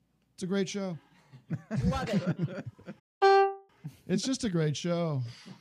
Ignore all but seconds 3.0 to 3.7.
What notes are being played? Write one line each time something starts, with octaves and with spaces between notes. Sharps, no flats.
G4